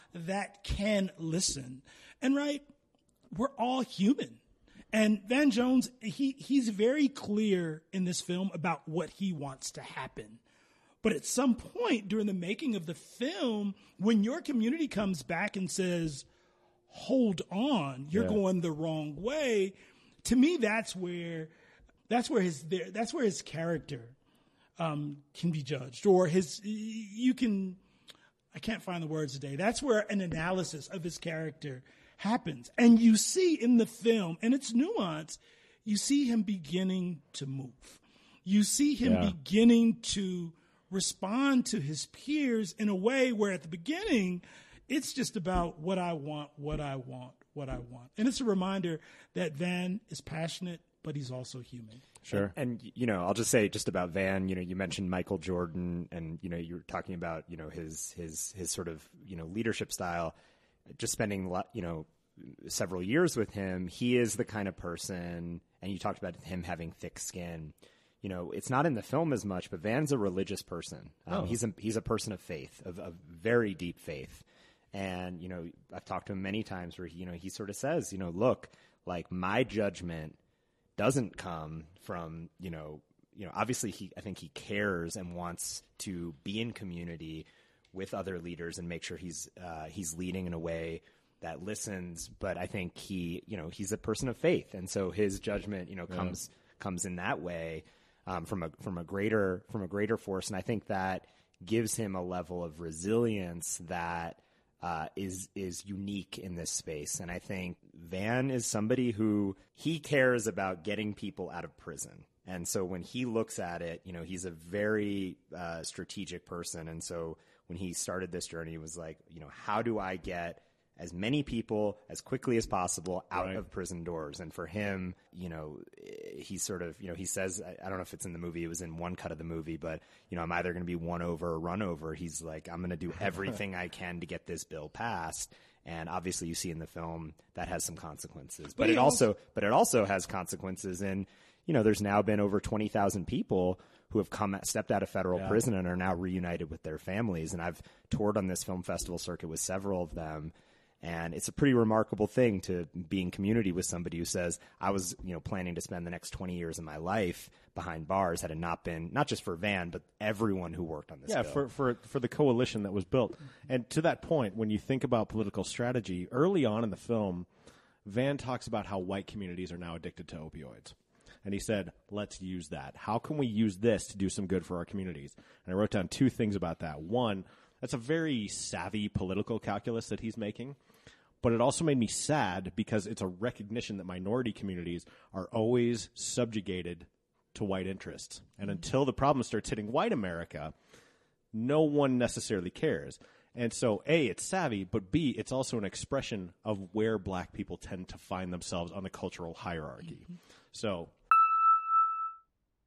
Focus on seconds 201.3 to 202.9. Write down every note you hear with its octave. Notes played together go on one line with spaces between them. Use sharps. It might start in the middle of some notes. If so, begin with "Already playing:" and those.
E6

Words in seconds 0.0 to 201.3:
that can listen. And right, we're all human. And Van Jones, he, he's very clear in this film about what he wants to happen. But at some point during the making of the film, when your community comes back and says, hold on, you're Yeah. going the wrong way, to me, that's where, that's where his, that's where his character, um, can be judged or his, you can, I can't find the words today. That's where an analysis of his character happens. And you see in the film, and it's nuance, you see him beginning to move. You see him Yeah. beginning to respond to his peers in a way where at the beginning, it's just about what I want, what I want, what I want. And it's a reminder that Van is passionate, but he's also human. Sure. And you know, I'll just say just about Van. You know, you mentioned Michael Jordan, and you know, you were talking about you know his his his sort of you know leadership style. Just spending you know several years with him, he is the kind of person. And you talked about him having thick skin. You know, it's not in the film as much, but Van's a religious person. Um, He's a he's a person of faith, of, of very deep faith. And you know, I've talked to him many times where he, you know he sort of says, you know, look, like my judgment doesn't come from you know you know obviously he I think he cares and wants to be in community with other leaders and make sure he's uh, he's leading in a way that listens but I think he you know he's a person of faith and so his judgment you know comes comes in that way um, from a from a greater from a greater force and I think that gives him a level of resilience that uh, is is unique in this space. And I think Van is somebody who he cares about getting people out of prison. And so when he looks at it, you know, he's a very uh, strategic person. And so when he started this journey, he was like, you know, how do I get as many people as quickly as possible out Right. of prison doors. And for him, you know, he sort of, you know, he says, I, I don't know if it's in the movie, it was in one cut of the movie, but, you know, I'm either going to be won over or run over. He's like, I'm going to do everything I can to get this bill passed. And obviously you see in the film that has some consequences, but it also, but it also has consequences and you know, there's now been over 20,000 people who have come, stepped out of federal prison and are now reunited with their families. And I've toured on this film festival circuit with several of them. And it's a pretty remarkable thing to be in community with somebody who says, I was, you know, planning to spend the next 20 years of my life behind bars had it not been, not just for Van, but everyone who worked on this Yeah, bill. for, for for the coalition that was built. And to that point, when you think about political strategy, early on in the film, Van talks about how white communities are now addicted to opioids. And he said, let's use that. How can we use this to do some good for our communities? And I wrote down two things about that. One, that's a very savvy political calculus that he's making. But it also made me sad because it's a recognition that minority communities are always subjugated to white interests. And mm-hmm. until the problem starts hitting white America, no one necessarily cares. And so, A, it's savvy, but B, it's also an expression of where black people tend to find themselves on the cultural hierarchy. Mm-hmm. So,